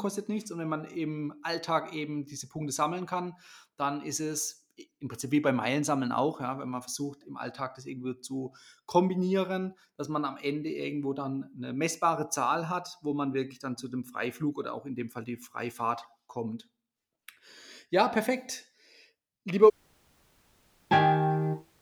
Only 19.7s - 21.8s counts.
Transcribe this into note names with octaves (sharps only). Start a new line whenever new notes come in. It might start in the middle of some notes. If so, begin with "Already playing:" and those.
D#3 G4 G#5 A5